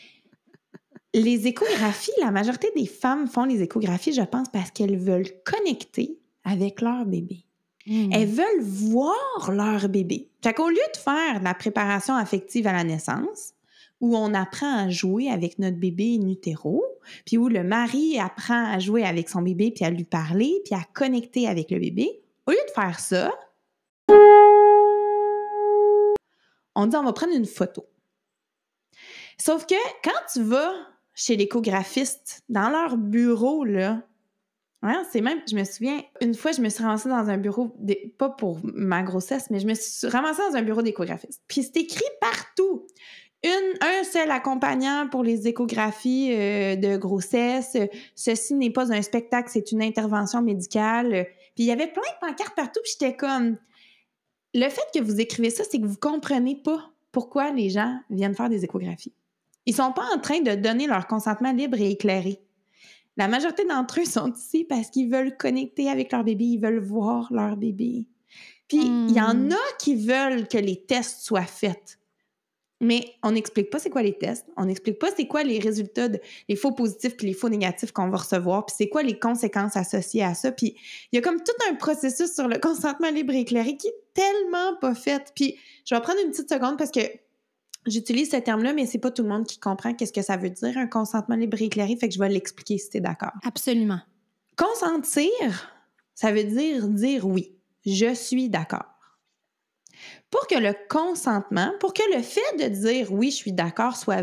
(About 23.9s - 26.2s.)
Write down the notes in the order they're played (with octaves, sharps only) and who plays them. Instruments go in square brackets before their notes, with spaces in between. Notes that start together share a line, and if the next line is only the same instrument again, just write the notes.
[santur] G#4 G#5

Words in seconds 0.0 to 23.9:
Les échographies, la majorité des femmes font les échographies, je pense, parce qu'elles veulent connecter avec leur bébé. Mhm. Elles veulent voir leur bébé. Fait qu'au lieu de faire de la préparation affective à la naissance, où on apprend à jouer avec notre bébé in utero, puis où le mari apprend à jouer avec son bébé, puis à lui parler, puis à connecter avec le bébé, au lieu de faire ça,